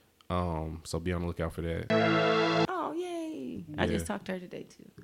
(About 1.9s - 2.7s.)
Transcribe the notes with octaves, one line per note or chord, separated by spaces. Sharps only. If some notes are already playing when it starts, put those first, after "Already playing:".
Already playing: A2 E3 A3 E5
F5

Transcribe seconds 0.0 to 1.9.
Um, so be on the lookout for that.